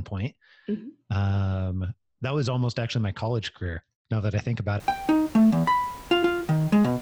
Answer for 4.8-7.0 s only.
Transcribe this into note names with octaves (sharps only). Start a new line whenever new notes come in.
G5
D#4
A3
E2
B5
F4
F4
D#3
G#3
B2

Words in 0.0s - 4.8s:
point. Mm-hmm. Um, that was almost actually my college career. Now that I think about